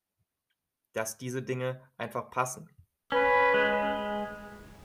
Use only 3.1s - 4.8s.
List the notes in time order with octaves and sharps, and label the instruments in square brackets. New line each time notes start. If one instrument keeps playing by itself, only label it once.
[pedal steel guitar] C#4 [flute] B4
[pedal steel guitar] G#3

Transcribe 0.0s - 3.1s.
dass diese Dinge einfach passen.